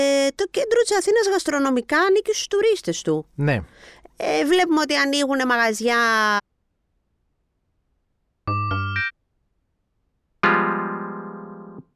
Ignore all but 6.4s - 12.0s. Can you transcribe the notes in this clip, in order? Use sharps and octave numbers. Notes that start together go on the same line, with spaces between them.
G#2 D6
G2 F6
G6 A#6 D7
F3 G3 G#3 B3 F4